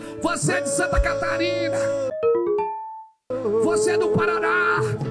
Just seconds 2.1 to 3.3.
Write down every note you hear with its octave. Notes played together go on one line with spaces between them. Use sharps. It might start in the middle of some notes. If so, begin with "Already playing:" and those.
D#5
A#4
F4
G#4
A5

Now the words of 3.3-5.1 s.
você é do Paraná,